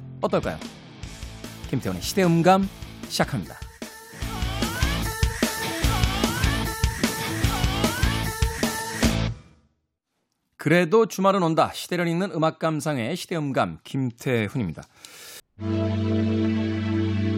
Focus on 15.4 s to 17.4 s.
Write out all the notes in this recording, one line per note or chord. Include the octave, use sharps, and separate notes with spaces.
G2 A3 E4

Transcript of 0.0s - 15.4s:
어떨까요? 김태훈의 시대음감 시작합니다. 그래도 주말은 온다. 시대를 읽는 음악 감상의 시대음감 김태훈입니다.